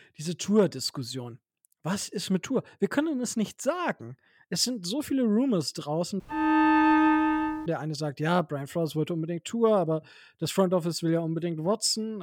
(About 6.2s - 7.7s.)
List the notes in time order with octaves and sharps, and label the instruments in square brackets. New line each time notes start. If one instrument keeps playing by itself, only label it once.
[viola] D#4 A5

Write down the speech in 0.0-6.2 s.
diese Tour-Diskussion. was ist mit Tour? Wir können es nicht sagen. Es sind so viele Rumors draußen.